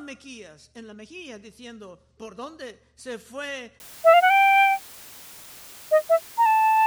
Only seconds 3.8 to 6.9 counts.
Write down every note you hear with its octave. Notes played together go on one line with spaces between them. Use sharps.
E5
F5
F#5
G5
D#5
E5
A#5
A5